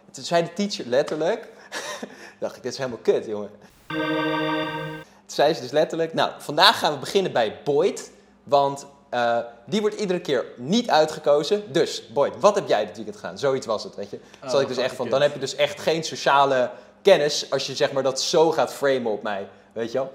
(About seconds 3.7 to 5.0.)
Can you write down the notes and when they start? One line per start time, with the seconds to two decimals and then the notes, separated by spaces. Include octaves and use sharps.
3.90 D#3 D#4 C5 A#5 D6